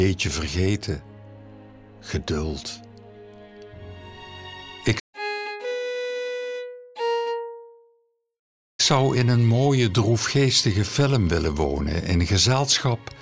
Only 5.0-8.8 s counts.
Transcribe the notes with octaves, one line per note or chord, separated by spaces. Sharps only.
G#4
B4
A#4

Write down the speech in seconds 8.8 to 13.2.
zou in een mooie droefgeestige film willen wonen, in gezelschap